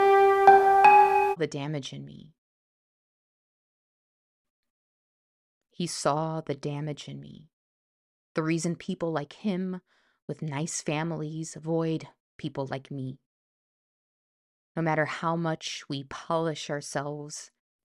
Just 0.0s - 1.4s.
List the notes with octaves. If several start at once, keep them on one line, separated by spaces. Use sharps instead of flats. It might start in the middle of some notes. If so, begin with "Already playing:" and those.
Already playing: G4
G4 G5
G#5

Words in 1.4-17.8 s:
the damage in me. He saw the damage in me. The reason people like him with nice families avoid people like me. No matter how much we polish ourselves,